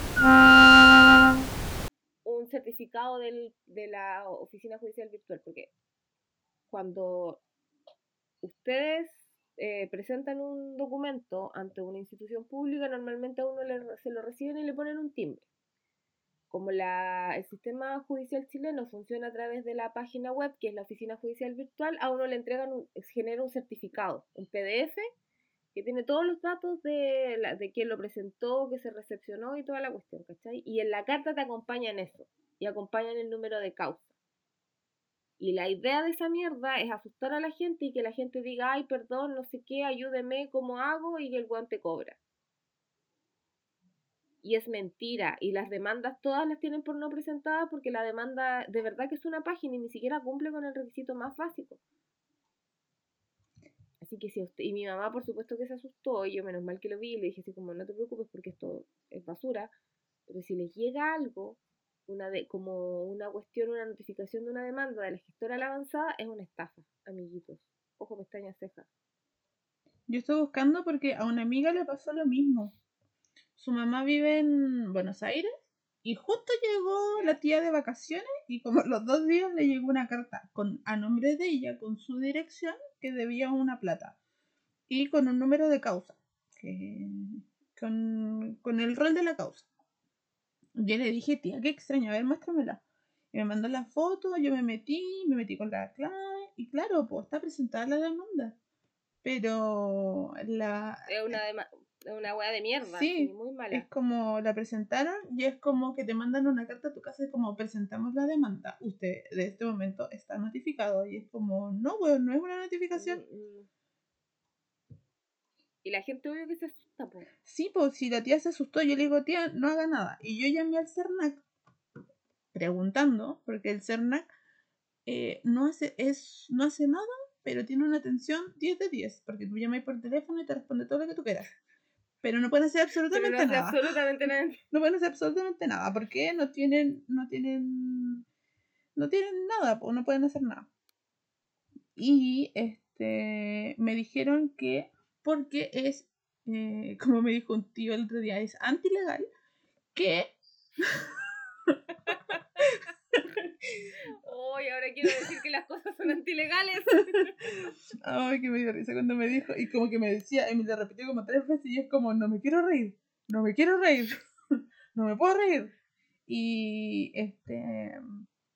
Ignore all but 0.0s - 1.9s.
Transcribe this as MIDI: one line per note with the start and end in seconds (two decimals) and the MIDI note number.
0.19 1.44 60
0.19 1.32 89